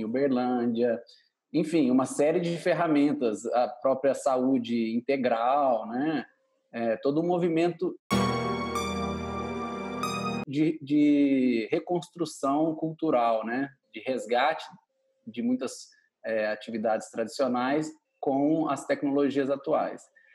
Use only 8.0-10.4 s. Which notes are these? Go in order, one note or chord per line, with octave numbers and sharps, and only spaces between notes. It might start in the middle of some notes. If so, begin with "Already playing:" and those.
E2 B2 G3 A#3 C#6
D6
D#6